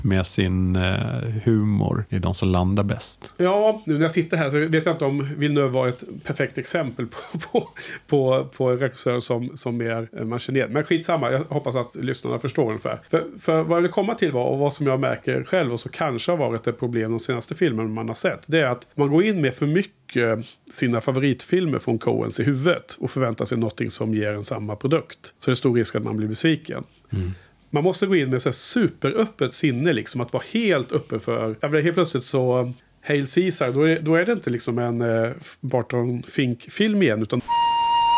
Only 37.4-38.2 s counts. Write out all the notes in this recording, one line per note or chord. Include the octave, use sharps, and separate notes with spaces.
A#5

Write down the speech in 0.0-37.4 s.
med sin eh, humor, är de som landar bäst. Ja, nu när jag sitter här så vet jag inte om Villeneuve var ett perfekt exempel på, på, på, på en regissör som, som är man känner igen. Men skitsamma, jag hoppas att lyssnarna förstår ungefär. För, för vad jag vill komma till var, och vad som jag märker själv och så kanske har varit ett problem de senaste filmerna man har sett. Det är att man går in med för mycket sina favoritfilmer från Coens i huvudet och förväntar sig någonting som ger en samma produkt. Så det är stor risk att man blir besviken. Man måste gå in med så superöppet sinne, liksom att vara helt öppen för... Jag menar, helt plötsligt så Hail Caesar, då är, då är det inte liksom en eh, Barton Fink-film igen, utan